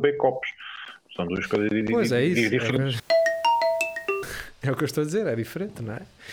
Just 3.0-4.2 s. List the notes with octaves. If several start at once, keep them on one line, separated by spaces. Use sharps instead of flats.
E5
A#6
A#5
E5
E7
A#6
G4